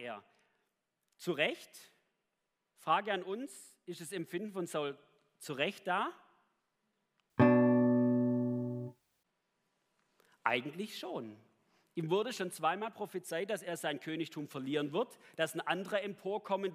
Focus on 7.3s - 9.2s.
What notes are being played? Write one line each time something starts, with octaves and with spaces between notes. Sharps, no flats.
B2 D4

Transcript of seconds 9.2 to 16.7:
Eigentlich schon. Ihm wurde schon zweimal prophezeit, dass er sein Königtum verlieren wird, dass ein anderer emporkommen